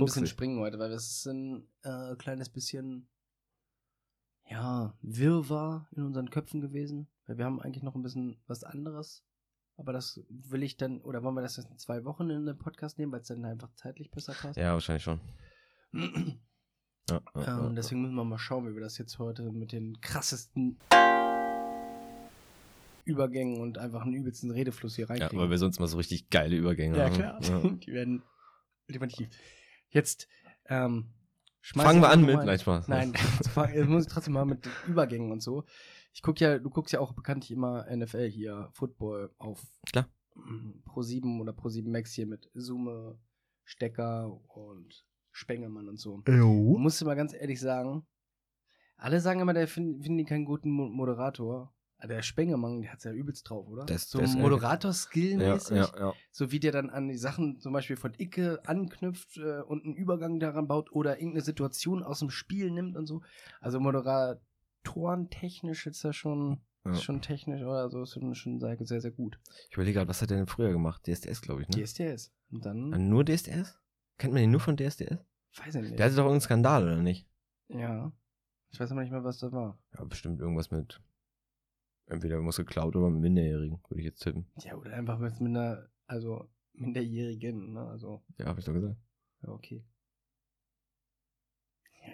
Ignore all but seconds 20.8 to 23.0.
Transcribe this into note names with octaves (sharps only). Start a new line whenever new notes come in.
A#3 C#4 F4 G4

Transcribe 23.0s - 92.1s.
Übergängen und einfach einen übelsten Redefluss hier ja, reinkriegen. weil wir sonst mal so richtig geile Übergänge ja haben. klar. Ja. Die werden ultimativ. Jetzt, ähm, Fangen wir an mit, nein, Spaß. Nein, jetzt muss ich trotzdem mal mit Übergängen und so. Ich guck ja, du guckst ja auch bekanntlich immer NFL hier, Football auf Klar. Mm, Pro 7 oder Pro 7 Max hier mit Zoom, Stecker und Spengemann und so. Man muss mal ganz ehrlich sagen, alle sagen immer, der finden finden die keinen guten Mo Moderator. Aber Der Spengemann, der hat's ja übelst drauf, oder? Das- so das- ja, Moderator-Skill-mäßig. ja, ja. So wie der dann an die Sachen zum Beispiel von Icke anknüpft äh, und einen Übergang daran baut oder irgendeine Situation aus dem Spiel nimmt und so. Also Moderatoren technisch ist ja schon, Ja. ist schon technisch oder so, ist schon, schon sehr, sehr, sehr gut. Ich überlege gerade, was hat der denn früher gemacht? DSDS, glaube ich, ne? DSDS. Und dann, Ah, Nur DSDS? Kennt man den nur von DSDS? weiß ich nicht. Der hatte doch irgendeinen Skandal, oder nicht? ja. Ich weiß aber nicht mehr, was das war. Ja, bestimmt irgendwas mit. Entweder irgendwas geklaut oder mit Minderjährigen, würde ich jetzt tippen. Ja, oder einfach mit einer, also Minderjährigen, ne? Also, Ja, habe ich doch gesagt. ja, okay. Ja,